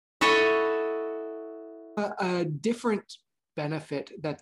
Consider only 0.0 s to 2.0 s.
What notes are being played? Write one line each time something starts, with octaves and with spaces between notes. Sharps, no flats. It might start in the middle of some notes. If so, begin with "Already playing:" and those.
E4 F#4 A4 C#5 D#5